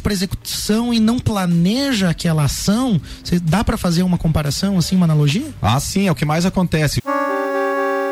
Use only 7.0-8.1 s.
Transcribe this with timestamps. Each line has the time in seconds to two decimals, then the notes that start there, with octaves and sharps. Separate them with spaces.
7.06 C#4 D4 C#5
7.29 G4
7.54 G4
7.76 G4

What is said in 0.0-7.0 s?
para execução e não planeja aquela ação. Cê, dá para fazer uma comparação assim, uma analogia? Ah, sim, é o que mais acontece.